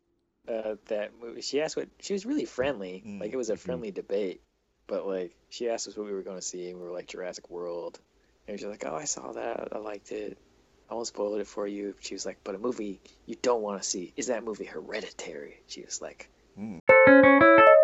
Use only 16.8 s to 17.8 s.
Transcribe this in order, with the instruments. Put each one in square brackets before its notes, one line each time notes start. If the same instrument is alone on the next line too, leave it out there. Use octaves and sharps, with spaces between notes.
[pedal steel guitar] A4 [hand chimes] C5
[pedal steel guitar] C#4
C#4
[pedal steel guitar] E4 [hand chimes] C#5
[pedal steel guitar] A4
[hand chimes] D#5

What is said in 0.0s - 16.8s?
uh, that movie. She asked what she was really friendly. Mm. Like it was a friendly debate, but like she asked us what we were going to see, and we were like Jurassic World, and she was like, "Oh, I saw that. I liked it. I won't spoil it for you." She was like, "But a movie you don't want to see is that movie Hereditary." She was like, Hmm.